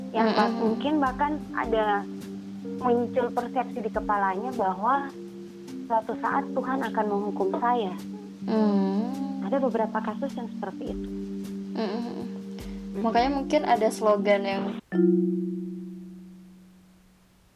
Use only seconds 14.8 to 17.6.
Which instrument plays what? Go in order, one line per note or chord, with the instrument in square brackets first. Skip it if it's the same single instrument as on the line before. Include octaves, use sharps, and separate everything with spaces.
[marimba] F#3 E4 F4